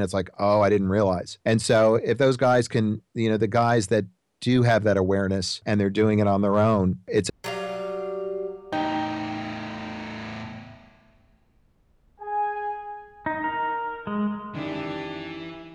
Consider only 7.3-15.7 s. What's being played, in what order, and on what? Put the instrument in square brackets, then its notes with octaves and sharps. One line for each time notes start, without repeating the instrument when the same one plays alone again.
[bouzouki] F#3 G3 F5
[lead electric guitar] E2 A2 [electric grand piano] D#4 [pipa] G5
[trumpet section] G#4 G#5
[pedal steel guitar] D#4
A#4
G#3
[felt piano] F#2 D#3 [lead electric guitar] E3 E4 [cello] D4 G4